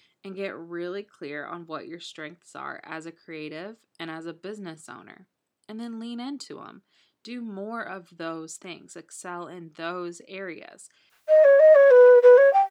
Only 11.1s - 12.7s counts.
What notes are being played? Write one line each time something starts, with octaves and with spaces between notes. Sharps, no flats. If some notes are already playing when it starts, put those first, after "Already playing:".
D#5
C#5
D#5
C#5
B4
B4
C#5
G5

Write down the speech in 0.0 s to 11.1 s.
and get really clear on what your strengths are as a creative and as a business owner. And then lean into them. Do more of those things, excel in those areas.